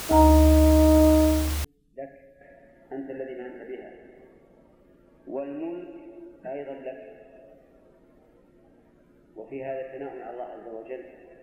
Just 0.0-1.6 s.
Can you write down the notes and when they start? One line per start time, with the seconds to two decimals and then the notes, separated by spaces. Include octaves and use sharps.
0.11 D2 D#4 A#5